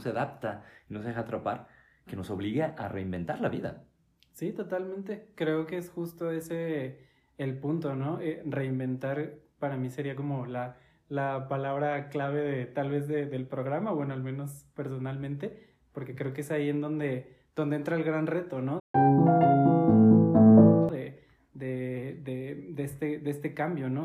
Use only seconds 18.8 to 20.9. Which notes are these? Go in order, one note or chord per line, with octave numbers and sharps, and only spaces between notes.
C#3 G5
E3
F5
C#3 F5
E3
A2
E3
A2 E5
E3 D5